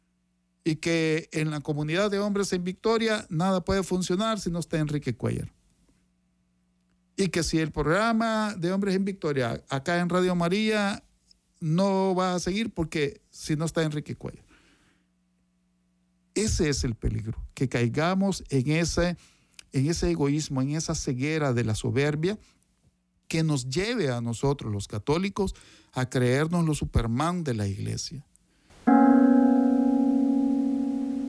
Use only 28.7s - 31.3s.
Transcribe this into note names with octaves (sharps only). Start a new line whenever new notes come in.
A#3 B3 C#4